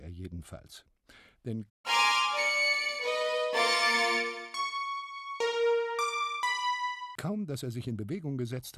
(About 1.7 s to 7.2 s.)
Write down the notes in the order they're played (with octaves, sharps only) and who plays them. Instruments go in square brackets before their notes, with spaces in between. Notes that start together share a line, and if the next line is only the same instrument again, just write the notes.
[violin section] G#5 A#5 C6 D6 F6
D5 C#7
B4 D#5
A#3 F4 C6 D6 A6 C#7
[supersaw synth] C#6
A#4
D6
B5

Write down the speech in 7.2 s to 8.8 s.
kaum dass er sich in Bewegung gesetzt